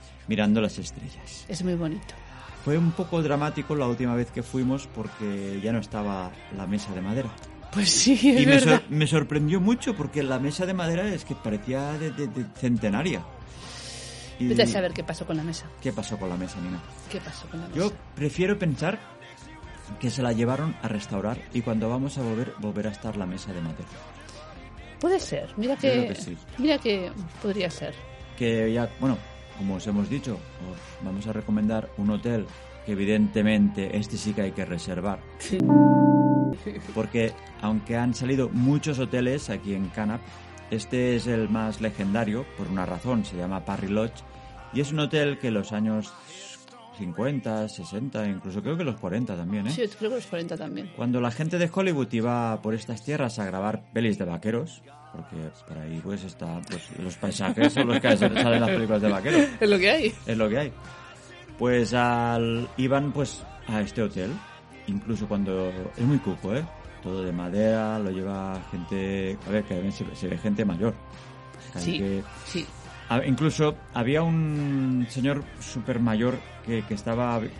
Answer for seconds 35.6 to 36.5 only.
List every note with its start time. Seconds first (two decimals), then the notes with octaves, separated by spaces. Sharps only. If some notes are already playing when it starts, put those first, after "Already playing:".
Already playing: C3 D#3 G3
35.69 D4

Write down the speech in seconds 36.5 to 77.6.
Porque aunque han salido muchos hoteles aquí en Canap, este es el más legendario por una razón, se llama Parry Lodge y es un hotel que en los años 50, 60, incluso creo que los 40 también, ¿eh? Sí, creo que los 40 también. Cuando la gente de Hollywood iba por estas tierras a grabar pelis de vaqueros, porque por ahí pues está pues los paisajes son los que salen las películas de vaqueros, Es lo que hay. es lo que hay. Pues al, iban pues a este hotel, incluso cuando es muy cuco, ¿eh? Todo de madera, lo lleva gente, a ver, que también se, se ve gente mayor. Sí, que- sí. Ah, Incluso había un señor súper mayor que, que estaba